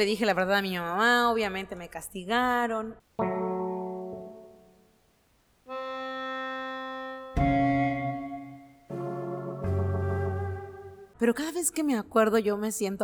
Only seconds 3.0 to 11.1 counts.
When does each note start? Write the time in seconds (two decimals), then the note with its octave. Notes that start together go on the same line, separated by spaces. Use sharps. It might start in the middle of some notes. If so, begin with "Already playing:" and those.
3.19 F#3 A3
5.68 C4
7.37 C3 C#4 F5
8.90 C#3 F#3 A3 F4
9.64 F#2 G4